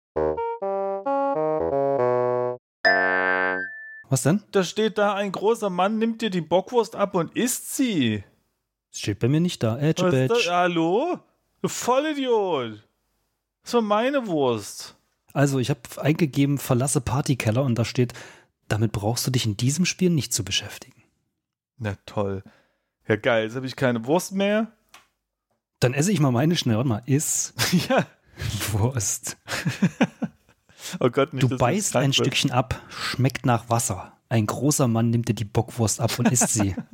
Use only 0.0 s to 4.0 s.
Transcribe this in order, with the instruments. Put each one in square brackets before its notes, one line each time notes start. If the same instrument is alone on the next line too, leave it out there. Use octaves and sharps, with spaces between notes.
[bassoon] D#2
A#4
G3
C#4
D#3
E2
C#3
B2
[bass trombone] F#2 [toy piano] E5 F5 [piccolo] G6 [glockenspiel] A6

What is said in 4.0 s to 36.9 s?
Was denn? da steht da ein großer Mann, nimmt dir die Bockwurst ab und isst sie. Steht bei mir nicht da. Edge, das? Badge. Hallo? Du Vollidiot. Das war meine Wurst. Also, ich habe eingegeben, verlasse Partykeller und da steht, damit brauchst du dich in diesem Spiel nicht zu beschäftigen. Na toll. Ja, geil. Jetzt habe ich keine Wurst mehr. Dann esse ich mal meine schnell. Warte mal, iss ja. Wurst. Oh Gott, nicht, Du beißt ein wird. Stückchen ab, schmeckt nach Wasser. Ein großer Mann nimmt dir die Bockwurst ab und isst sie.